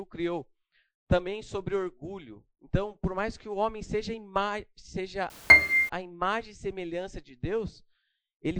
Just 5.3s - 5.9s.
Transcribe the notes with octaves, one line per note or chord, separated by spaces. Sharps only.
C7